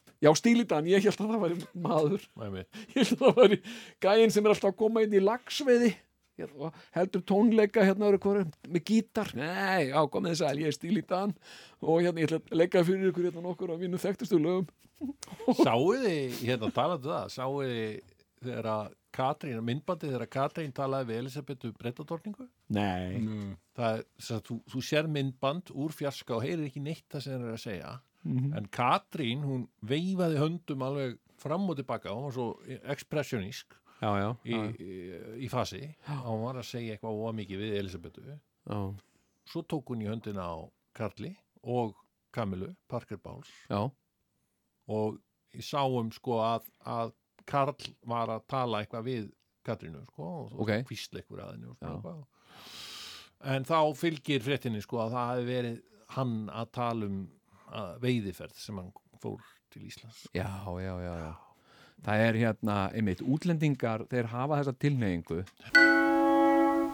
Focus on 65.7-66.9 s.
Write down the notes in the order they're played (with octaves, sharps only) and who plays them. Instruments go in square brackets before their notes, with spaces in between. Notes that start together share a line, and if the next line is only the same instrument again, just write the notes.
[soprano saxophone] C#4 [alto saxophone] E4 [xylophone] F#6 B6